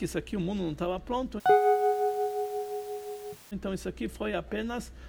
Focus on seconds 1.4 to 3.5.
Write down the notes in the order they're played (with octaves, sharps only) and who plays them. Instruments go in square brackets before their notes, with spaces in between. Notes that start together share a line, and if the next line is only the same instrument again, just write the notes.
[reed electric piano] G#4 F#5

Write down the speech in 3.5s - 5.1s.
então isso aqui foi apenas